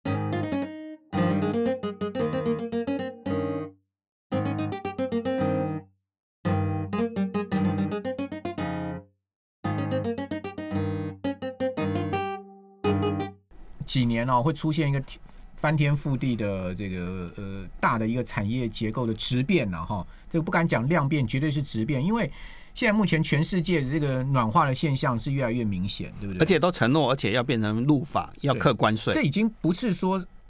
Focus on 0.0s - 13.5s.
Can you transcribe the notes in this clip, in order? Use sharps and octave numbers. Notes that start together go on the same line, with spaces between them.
G#2 D#3 C#4
F4
D#4
C#4
D#4
G2 D#3 F3
G3
G#3
A#3
C4
G#3
G#3
C4
D#2 D#3 A#3
C4
A#3
A#3
A#3
C#4
C4
G2 D#3 C#4
G#2 D#3 C4
C#4
D#4
G4
G4
C4
A#3
C4
G2 D#3
G2 D#3 F3
G#3
A#3
G3
G#3
G2 D#3 G3
F3
G3
G#3
C4
C#4
D#4
F4
F2 C#3 D#4
G#2 D#3 F4
C#4
C4
A#3
C#4
D#4
G4
D#4
G2 D#3
C#4
C4
C4
G2 D#3 D#4
F4
G4
G2 D#3 G#4
G#4
G4